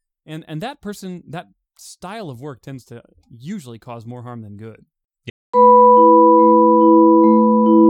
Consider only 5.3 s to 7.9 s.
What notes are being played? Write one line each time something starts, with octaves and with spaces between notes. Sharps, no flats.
A3 B4 B5
E4
A3
E4
A3
E4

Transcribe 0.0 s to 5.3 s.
And and that person that style of work tends to usually cause more harm than good.